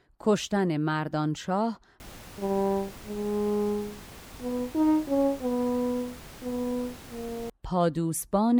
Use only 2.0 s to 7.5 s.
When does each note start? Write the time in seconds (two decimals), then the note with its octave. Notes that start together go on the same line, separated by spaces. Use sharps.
2.39 G3
3.06 G#3
4.41 B3
4.75 D#4
5.08 C#4
5.42 B3
6.43 B3
7.10 A#3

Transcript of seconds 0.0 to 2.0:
کشتن مردانشاه